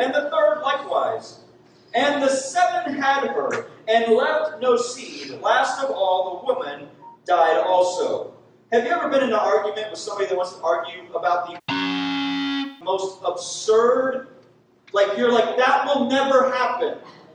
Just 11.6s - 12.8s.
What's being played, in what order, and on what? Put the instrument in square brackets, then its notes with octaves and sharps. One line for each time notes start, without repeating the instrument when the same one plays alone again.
[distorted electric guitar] C#4 A#5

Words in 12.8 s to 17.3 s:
most absurd? Like, you're like, that will never happen.